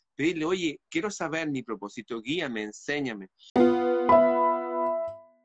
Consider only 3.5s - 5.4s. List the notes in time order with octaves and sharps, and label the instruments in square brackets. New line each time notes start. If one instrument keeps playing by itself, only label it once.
[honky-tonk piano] B3 F4
[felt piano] E5 B5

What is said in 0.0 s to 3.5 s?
Pedirle, oye, quiero saber mi propósito, guíame, enséñame.